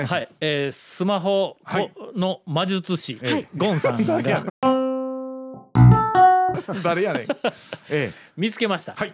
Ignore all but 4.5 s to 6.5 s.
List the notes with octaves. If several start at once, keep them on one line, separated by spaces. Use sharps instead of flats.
C4
B1
A4
F#4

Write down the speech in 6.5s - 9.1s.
誰やねん。え 見つけました、はい。